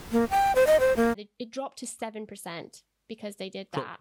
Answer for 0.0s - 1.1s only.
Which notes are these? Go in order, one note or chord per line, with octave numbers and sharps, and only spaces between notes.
A#3
G5
C5
D#5
C5
A#3